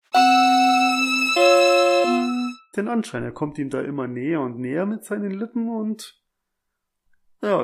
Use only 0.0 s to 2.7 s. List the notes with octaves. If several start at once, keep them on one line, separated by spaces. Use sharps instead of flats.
C4 F#5 E6
F4 C#5
B3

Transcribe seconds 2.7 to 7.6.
den Anschein. Er kommt ihm da immer näher und näher mit seinen Lippen und ja,